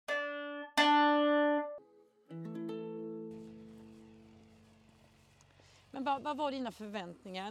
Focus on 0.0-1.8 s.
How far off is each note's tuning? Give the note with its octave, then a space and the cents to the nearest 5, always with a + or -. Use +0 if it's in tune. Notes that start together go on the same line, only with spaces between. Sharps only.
D4 -20
D4 +5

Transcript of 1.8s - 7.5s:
Men vad, vad var dina förväntningar?